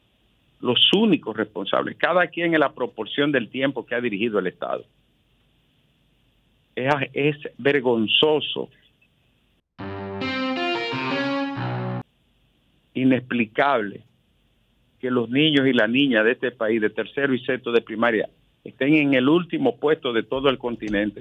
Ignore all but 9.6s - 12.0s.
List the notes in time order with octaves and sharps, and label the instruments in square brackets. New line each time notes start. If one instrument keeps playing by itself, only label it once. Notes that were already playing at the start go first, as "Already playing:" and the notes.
[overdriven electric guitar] G2
C4
F4
A#4
C3
C#4
B1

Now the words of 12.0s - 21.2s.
inexplicable que los niños y las niñas de este país, de tercero y sexto de primaria, estén en el último puesto de todo el continente.